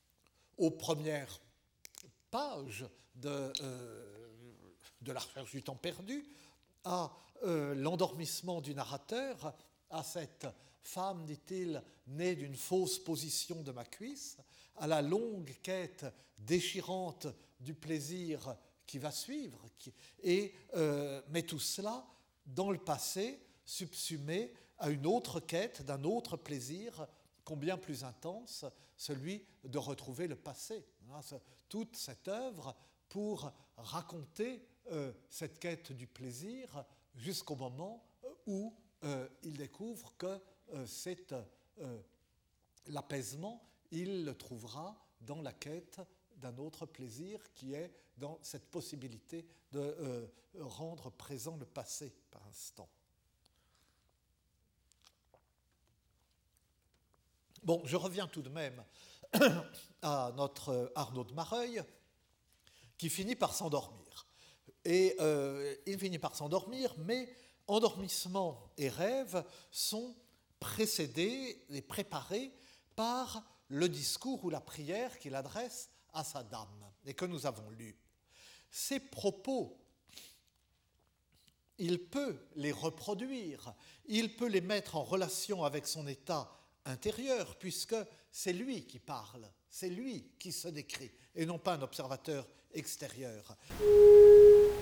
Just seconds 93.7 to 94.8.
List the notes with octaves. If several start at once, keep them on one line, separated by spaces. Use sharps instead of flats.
G#4